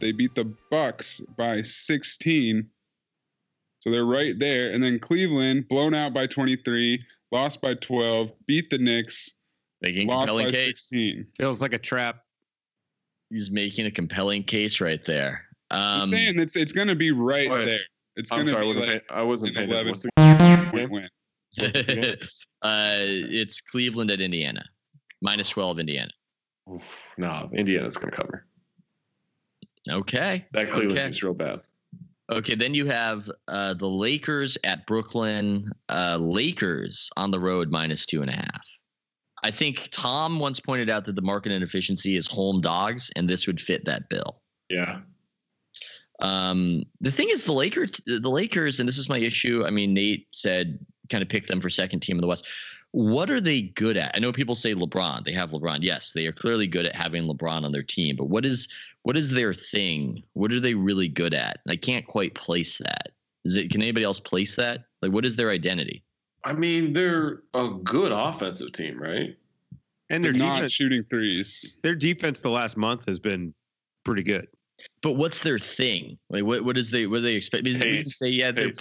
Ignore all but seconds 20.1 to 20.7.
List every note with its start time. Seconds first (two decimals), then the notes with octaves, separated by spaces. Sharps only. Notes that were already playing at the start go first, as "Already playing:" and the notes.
20.17 D#3
20.40 F3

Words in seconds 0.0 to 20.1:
They beat the Bucks by 16. So they're right there. And then Cleveland blown out by 23, lost by 12, beat the Knicks, Making a lost compelling by case. 16. Feels like a trap. He's making a compelling case right there. I'm Um, saying it's it's going to be right Wait. there. It's I'm going to. I be wasn't. like paying, I wasn't an paying 11 attention.